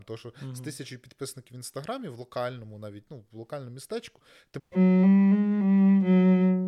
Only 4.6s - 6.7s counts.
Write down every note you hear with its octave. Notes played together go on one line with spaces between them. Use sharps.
F#3
G3
G#3
G3
F#3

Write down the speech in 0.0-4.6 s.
Тому що з тисячі підписників в інстаграмі, в локальному, навіть ну, в локальному містечку, ти